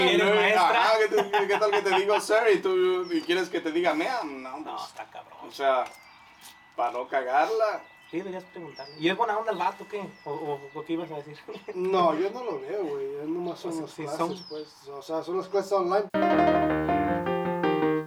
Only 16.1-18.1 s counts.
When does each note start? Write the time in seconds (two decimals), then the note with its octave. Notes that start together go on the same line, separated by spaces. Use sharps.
16.14 G3 D#4
16.22 F4
16.30 D#2 D#4
16.38 F4
16.47 D#4
16.52 D#2 F4
16.62 D#4
16.70 D#2
16.88 G2 F4
17.08 F3
17.26 F3 G4
17.45 F3
17.63 D#3 G4
17.82 D#3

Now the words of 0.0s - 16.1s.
y eres maestra. Ajá, ¿qué, te- qué tal que te digo, sir, y tú y quieres que te diga, ma'am? No, No, pues, está cabrón. o sea, para no cagarla. Sí, deberías preguntarle. ¿Y es buena onda el vato qué? ¿O, o, o qué ibas a decir? No, yo no lo veo, güey. Es nomás son O sea, las sí, clases, son- pues. O sea, son las clases online,